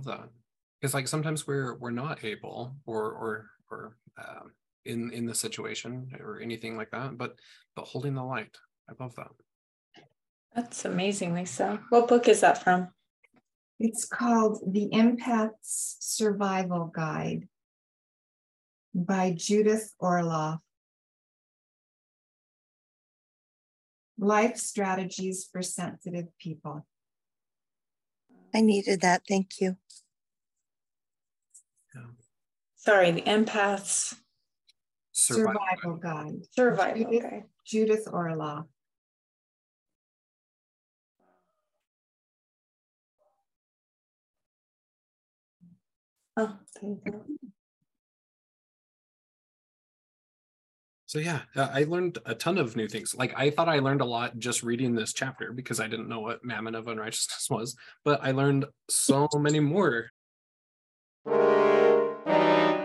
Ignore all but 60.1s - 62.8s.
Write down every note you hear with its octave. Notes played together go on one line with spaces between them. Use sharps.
D3 G#3 A3 G4 A#4
E3 F#3 G3 D4 D#4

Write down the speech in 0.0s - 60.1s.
that. It's like sometimes we're we're not able or or or um, in in the situation or anything like that, but but holding the light, I love that. That's amazing, Lisa. What book is that from? It's called The Empath's Survival Guide by Judith Orloff. Life Strategies for Sensitive People. I needed that. Thank you. Sorry, the empaths. Survival, Survival Guide. Survival Judith, Guide. Judith Orloff. Oh, thank you. So yeah, uh, I learned a ton of new things. Like I thought I learned a lot just reading this chapter because I didn't know what mammon of unrighteousness was, but I learned so many more